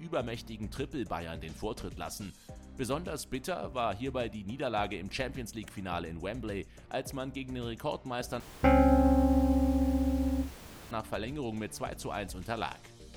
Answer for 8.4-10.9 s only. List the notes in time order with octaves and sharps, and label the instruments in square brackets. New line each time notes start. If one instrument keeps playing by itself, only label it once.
[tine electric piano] C#2 C4 C#4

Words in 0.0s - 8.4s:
übermächtigen Triple Bayern den Vortritt lassen. Besonders bitter war hierbei die Niederlage im Champions League-Finale in Wembley, als man gegen den Rekordmeister